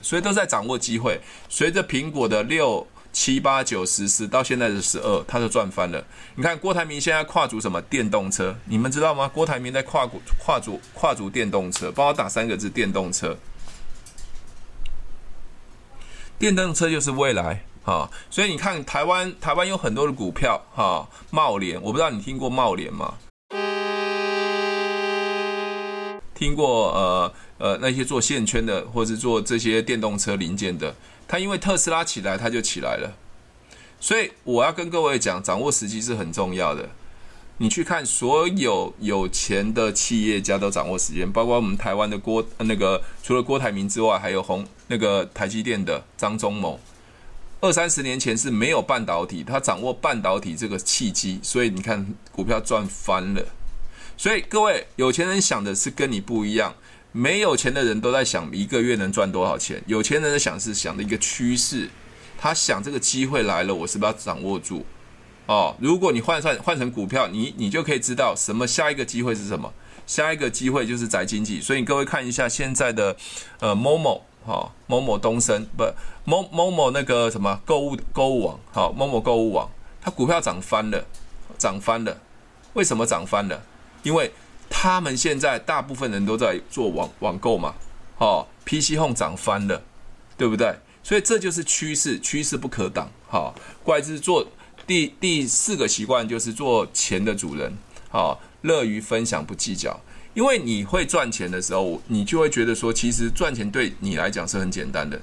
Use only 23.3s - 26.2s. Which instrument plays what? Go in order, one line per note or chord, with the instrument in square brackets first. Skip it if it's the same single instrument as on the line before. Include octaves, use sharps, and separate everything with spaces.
[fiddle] G#3 G4